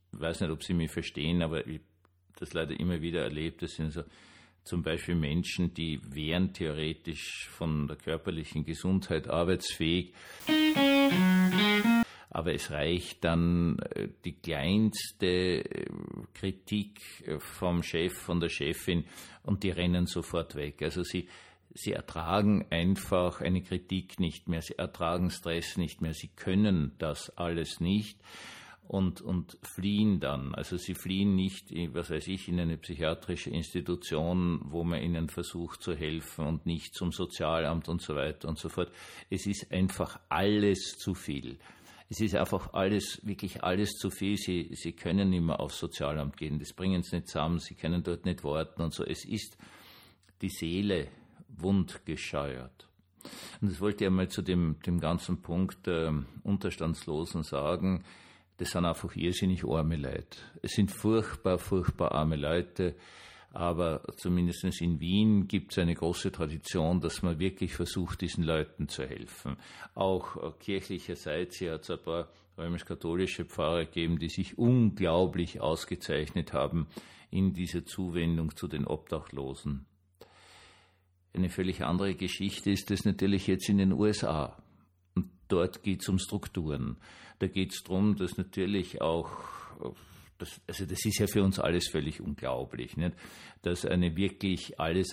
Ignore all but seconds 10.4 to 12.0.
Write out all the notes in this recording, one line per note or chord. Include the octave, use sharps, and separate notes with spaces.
D#4
C#4
F3
F#3
F#3
G#3
A#3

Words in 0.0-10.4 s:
weiß nicht, ob Sie mich verstehen, aber ich das leider immer wieder erlebt. Das sind so zum Beispiel Menschen, die wären theoretisch von der körperlichen Gesundheit arbeitsfähig,